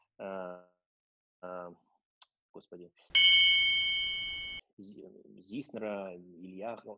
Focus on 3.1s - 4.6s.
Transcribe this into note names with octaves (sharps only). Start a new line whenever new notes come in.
C#7 F#7 G7